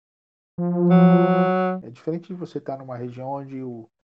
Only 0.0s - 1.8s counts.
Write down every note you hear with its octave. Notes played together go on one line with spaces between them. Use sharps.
F3
F#3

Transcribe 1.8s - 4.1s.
É diferente de você estar numa região onde o,